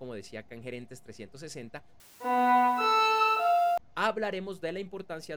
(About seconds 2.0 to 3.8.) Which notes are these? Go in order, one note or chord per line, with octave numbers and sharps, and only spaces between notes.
B3
A4 E6
F5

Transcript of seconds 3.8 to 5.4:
hablaremos de la importancia